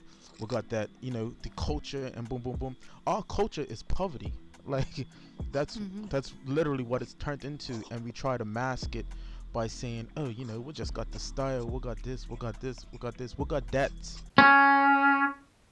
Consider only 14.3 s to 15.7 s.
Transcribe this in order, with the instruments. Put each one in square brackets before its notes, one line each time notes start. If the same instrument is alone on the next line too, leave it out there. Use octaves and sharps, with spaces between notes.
[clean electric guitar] C#4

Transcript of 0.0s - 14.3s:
We got that. You know, the culture and boom, boom, boom. Our culture is poverty. Like that's Mhm. that's literally what it's turned into, and we try to mask it by saying, "Oh, you know, we just got the style. We got this. We got this. We got this. We got that."